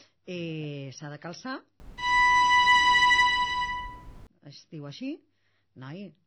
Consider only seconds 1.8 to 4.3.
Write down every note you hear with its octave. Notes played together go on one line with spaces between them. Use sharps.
B5 B6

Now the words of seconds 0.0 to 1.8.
S'ha de calçar,